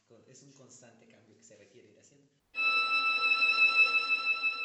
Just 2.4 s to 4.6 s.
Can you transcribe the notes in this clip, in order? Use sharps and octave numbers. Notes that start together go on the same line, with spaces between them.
E6 E7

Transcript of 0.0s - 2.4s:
es un constante cambio que se requiere ir haciendo.